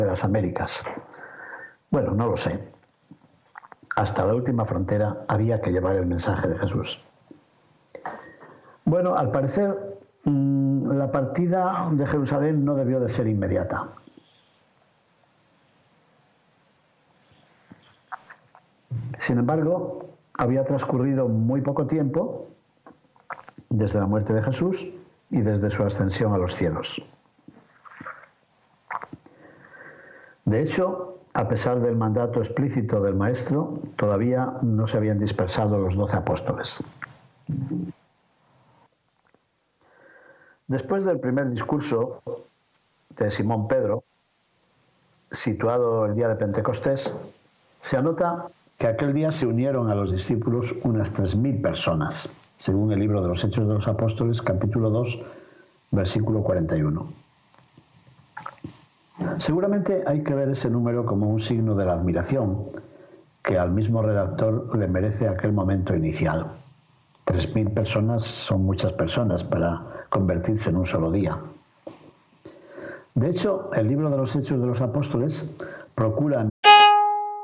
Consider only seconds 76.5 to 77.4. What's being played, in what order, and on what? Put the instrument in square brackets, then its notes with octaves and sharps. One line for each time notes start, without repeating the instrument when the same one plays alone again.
[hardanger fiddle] G#4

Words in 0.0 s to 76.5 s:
de las Américas. Bueno, no lo sé. Hasta la última frontera había que llevar el mensaje de Jesús. Bueno, al parecer mm, la partida de Jerusalén no debió de ser inmediata. Sin embargo, había transcurrido muy poco tiempo desde la muerte de Jesús y desde su ascensión a los cielos. De hecho, a pesar del mandato explícito del Maestro, todavía no se habían dispersado los doce apóstoles. Después del primer discurso de Simón Pedro, situado el día de Pentecostés, se anota que aquel día se unieron a los discípulos unas tres mil personas, según el libro de los Hechos de los Apóstoles, capítulo 2, versículo 41. Seguramente hay que ver ese número como un signo de la admiración que al mismo redactor le merece aquel momento inicial. Tres mil personas son muchas personas para convertirse en un solo día. De hecho, el libro de los Hechos de los Apóstoles procura en